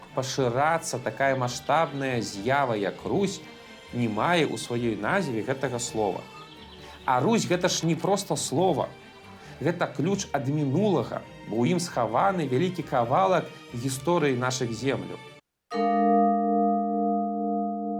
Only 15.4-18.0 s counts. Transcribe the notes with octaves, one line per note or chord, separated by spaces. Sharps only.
G#3 D4 A4 A#4 F5 D#6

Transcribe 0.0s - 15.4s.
пашырацца такая маштабная з'ява, як Русь, не мае ў сваёй назве гэтага слова. А Русь гэта ж не проста слова, гэта ключ ад мінулага, бо ў ім схаваны вялікі кавалак гісторыі нашых земляў.